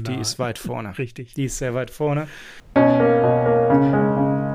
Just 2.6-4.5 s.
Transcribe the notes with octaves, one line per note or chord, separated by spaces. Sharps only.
B2 C#4
A#3
B2
A#3
C#3
G#3
C#3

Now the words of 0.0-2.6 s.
Die ist weit vorne. Richtig. Die ist sehr weit vorne.